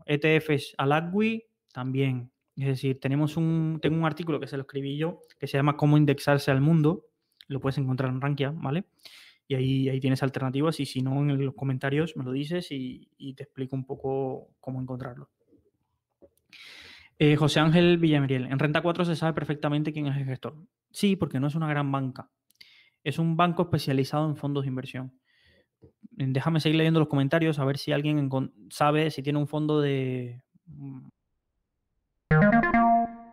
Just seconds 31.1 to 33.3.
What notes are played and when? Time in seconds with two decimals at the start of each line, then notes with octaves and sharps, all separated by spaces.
32.31 D#3
32.42 G#3
32.52 A#3
32.63 F4
32.74 A#3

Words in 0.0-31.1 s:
ETFs al ACWI también. Es decir, tenemos un, tengo un artículo que se lo escribí yo que se llama Cómo indexarse al mundo. Lo puedes encontrar en Rankia, ¿vale? Y ahí, ahí tienes alternativas y si no, en los comentarios me lo dices y, te explico un poco cómo encontrarlo. Eh, José Ángel Villameriel, en Renta 4 se sabe perfectamente quién es el gestor. Sí, porque no es una gran banca. Es un banco especializado en fondos de inversión. Déjame seguir leyendo los comentarios a ver si alguien sabe si tiene un fondo de...